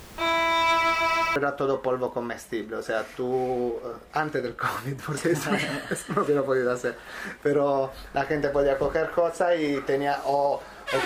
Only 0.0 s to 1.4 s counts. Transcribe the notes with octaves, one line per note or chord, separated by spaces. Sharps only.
E4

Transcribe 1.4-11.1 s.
era todo polvo comestible, o sea, tú eh, antes del COVID, porque eso, eso no hubiera podido hacer. Pero la gente podía coger cosas y tenía, o, o